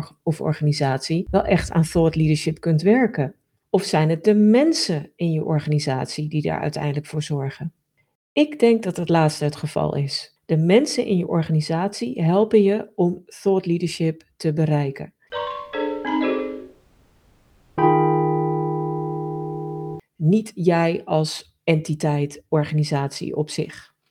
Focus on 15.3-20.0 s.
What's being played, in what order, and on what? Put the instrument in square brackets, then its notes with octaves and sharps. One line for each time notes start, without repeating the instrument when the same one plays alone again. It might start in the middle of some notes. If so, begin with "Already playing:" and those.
[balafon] B4 D5 A#5 C6 C#6
C6 C#6
D4 G#4 A4 C5 D5
C4 D#4 A#5 B5
F#4 G#4 A4 C5 D5 D#5
[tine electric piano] D#3 F4 G#4 A#4 G5 B5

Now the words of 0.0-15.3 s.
of organisatie wel echt aan thought leadership kunt werken. Of zijn het de mensen in je organisatie die daar uiteindelijk voor zorgen? Ik denk dat het laatste het geval is. De mensen in je organisatie helpen je om thought leadership te bereiken.